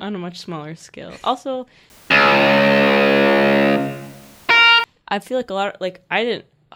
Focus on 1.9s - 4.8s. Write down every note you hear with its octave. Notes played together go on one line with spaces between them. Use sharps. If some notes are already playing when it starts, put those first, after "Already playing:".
C#2
A#4